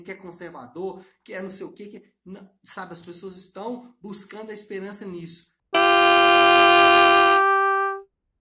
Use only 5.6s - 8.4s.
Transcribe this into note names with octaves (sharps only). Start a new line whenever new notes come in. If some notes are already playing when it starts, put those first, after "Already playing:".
F4 G4